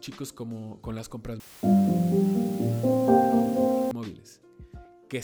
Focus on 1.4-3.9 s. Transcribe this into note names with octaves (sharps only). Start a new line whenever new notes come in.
G2 F4 F5
F3
G3
A#3
A#2
C4
A#3 G4 G5
A#3
C4